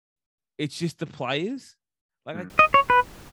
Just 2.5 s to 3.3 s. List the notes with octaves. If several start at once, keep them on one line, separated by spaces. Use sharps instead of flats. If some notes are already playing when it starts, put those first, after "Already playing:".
D#5
C#5
B4